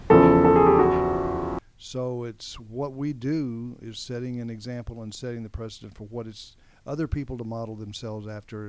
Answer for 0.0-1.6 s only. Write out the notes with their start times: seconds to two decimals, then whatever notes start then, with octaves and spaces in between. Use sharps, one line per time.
0.10 E2 C#3 F3 A4
0.44 A4
0.56 G#4
0.66 G4
0.79 F#4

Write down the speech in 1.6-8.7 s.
So it's what we do is setting an example and setting the precedent for what it's other people to model themselves after.